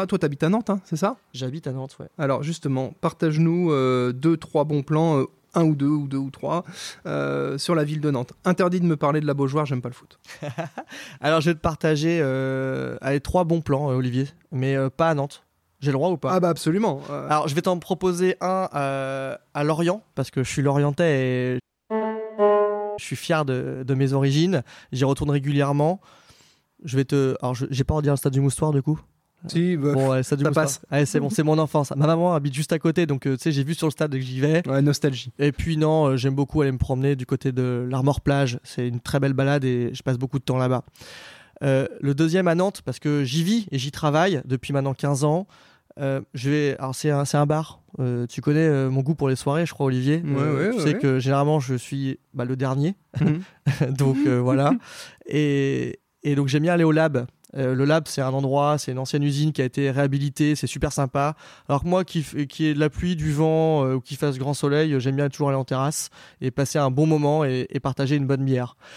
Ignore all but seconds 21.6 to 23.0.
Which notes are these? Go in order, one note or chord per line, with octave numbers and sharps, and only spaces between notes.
A3
G#3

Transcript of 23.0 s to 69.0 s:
je suis fier de, mes origines. J'y retourne régulièrement. Je vais te. Alors j'ai pas envie de dire le stade du Moustoir du coup. Si, bah, bon, ça passe. c'est bon, c'est mon enfance. Ma maman habite juste à côté, donc euh, tu sais, j'ai vu sur le stade que j'y vais. Ouais, nostalgie. Et puis non, j'aime beaucoup aller me promener du côté de l'Armor Plage. C'est une très belle balade et je passe beaucoup de temps là-bas. Euh, le deuxième à Nantes, parce que j'y vis et j'y travaille depuis maintenant 15 ans. Euh, je vais, alors c'est un, c'est un bar. Euh, tu connais euh, mon goût pour les soirées, je crois, Olivier. Ouais, ouais, tu ouais, sais que généralement je suis bah, le dernier, Mhm. donc voilà. Et, et donc j'aime bien aller au lab. Euh, le lab, c'est un endroit, c'est une ancienne usine qui a été réhabilitée, c'est super sympa. Alors que moi, qui, qui ai de la pluie, du vent euh, ou qui fasse grand soleil, euh, j'aime bien toujours aller en terrasse et passer un bon moment et, et partager une bonne bière.